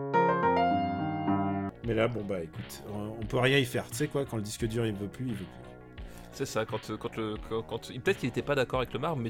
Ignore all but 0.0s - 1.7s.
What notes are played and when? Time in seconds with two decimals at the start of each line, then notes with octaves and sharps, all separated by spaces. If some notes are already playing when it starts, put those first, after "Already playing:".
Already playing: C#3
0.14 F3 A#4
0.29 C5
0.43 F2 A#4
0.57 F5
0.71 G2
0.98 D#3
1.27 G2